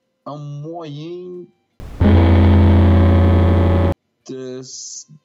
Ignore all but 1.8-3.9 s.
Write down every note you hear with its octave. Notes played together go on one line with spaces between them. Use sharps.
F2 G#3